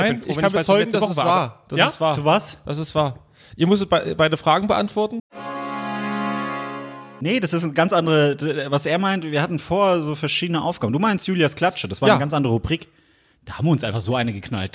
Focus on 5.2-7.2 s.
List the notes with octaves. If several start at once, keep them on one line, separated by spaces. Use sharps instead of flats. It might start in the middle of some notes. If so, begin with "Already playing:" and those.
C3 G#3 C#4 F4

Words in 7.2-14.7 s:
Nee, das ist eine ganz andere, was er meint, wir hatten vor so verschiedene Aufgaben. Du meinst Julias Klatsche, das war Ja. eine ganz andere Rubrik. Da haben wir uns einfach so eine geknallt.